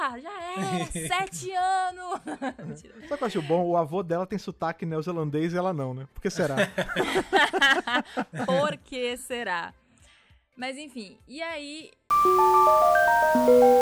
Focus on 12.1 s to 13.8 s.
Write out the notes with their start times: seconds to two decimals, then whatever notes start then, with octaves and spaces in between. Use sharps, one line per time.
12.11 D6
12.25 F#4
12.39 A5
12.54 D6
12.67 D#5
12.82 F5
12.95 G6
13.08 A#5
13.22 D#5
13.35 B3
13.48 B4
13.62 G5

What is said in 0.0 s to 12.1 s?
Já era, sete anos! Sabe o que eu acho bom? O avô dela tem sotaque neozelandês e ela não, né? Por que será? Por que será? Mas enfim, e aí